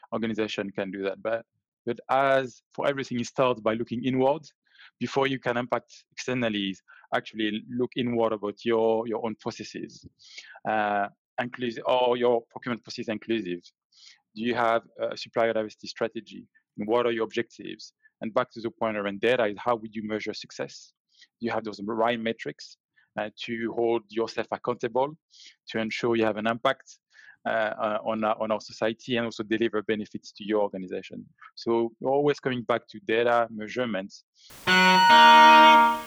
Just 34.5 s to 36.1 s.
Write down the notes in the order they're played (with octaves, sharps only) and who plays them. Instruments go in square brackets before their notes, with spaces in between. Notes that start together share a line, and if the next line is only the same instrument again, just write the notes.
[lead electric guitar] F#3 [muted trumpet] A#5 [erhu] F#6
[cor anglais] A#3 [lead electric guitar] D#4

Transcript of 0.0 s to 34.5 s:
organization can do that. But but as for everything, it starts by looking inward before you can impact externally. Actually, look inward about your your own processes. Uh, inclusive or your procurement process inclusive? Do you have a supplier diversity strategy? And what are your objectives? And back to the point around data is how would you measure success? Do you have those right metrics uh, to hold yourself accountable, to ensure you have an impact on, our, on our society and also deliver benefits to your organization. So you're always coming back to data measurements,